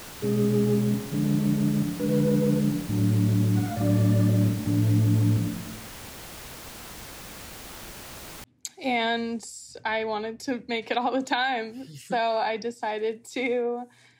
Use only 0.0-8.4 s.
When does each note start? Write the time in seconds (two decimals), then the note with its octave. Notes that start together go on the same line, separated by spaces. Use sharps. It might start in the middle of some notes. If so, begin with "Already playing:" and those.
0.22 B2 G#3 C#4 G#4
1.11 D3 F3 G#3 D4
1.99 D3 F3 G#3 D4 B4
2.89 A2 F#3 A3 D4
3.55 F#5
3.66 F5
3.76 A2 F#3 A3 D4 D5
4.66 A2 F3 A3 D4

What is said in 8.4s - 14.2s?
and I wanted to make it all the time. so I decided to